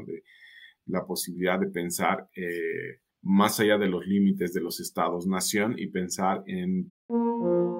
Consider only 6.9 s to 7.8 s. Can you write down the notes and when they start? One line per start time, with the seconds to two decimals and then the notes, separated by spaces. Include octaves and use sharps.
7.10 A#3
7.42 F3